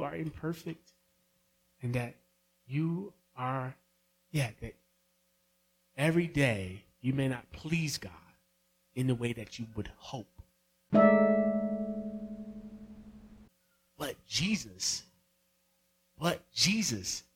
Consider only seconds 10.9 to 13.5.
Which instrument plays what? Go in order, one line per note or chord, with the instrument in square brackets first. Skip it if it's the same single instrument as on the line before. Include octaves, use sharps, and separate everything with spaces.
[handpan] G#3 A3 D#4 D5 E5